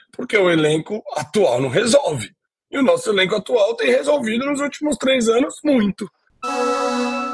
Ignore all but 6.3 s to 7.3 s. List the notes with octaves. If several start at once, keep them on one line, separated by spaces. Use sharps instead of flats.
B3 C#4 E6